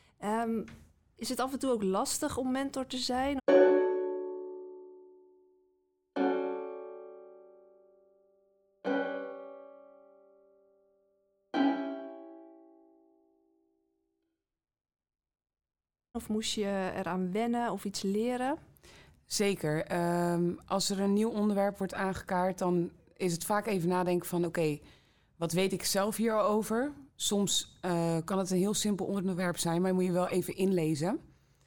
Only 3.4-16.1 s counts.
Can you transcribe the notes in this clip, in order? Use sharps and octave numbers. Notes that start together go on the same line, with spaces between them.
D4 F#4 A4 C#5
G3 C#4 F#4 A4
G3 C#4 G4 B4
C#4 E4 G4